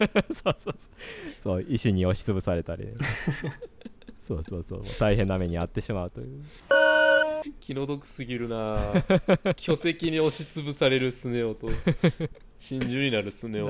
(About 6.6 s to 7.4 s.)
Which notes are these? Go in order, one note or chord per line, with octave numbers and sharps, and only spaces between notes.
D#4 C#5 F#6